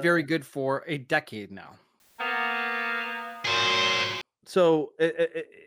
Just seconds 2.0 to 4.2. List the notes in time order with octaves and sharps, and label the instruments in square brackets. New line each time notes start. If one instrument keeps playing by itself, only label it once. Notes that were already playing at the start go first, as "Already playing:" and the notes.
[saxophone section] A#3 B3
[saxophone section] A#2 F#3 [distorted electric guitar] G#4 C5